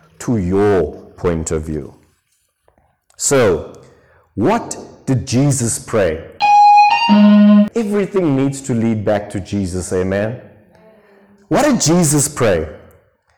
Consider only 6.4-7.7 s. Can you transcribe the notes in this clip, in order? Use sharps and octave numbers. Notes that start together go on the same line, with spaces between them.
G#5
A#5
G#3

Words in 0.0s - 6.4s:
to your point of view. So, what did Jesus pray?